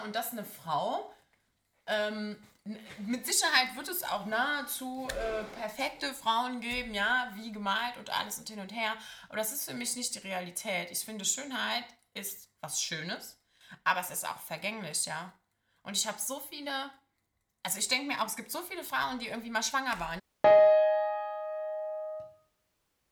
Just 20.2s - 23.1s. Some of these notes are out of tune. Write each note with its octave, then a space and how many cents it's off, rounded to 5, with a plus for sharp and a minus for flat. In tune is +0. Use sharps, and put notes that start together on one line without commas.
D#5 +0 G#5 +0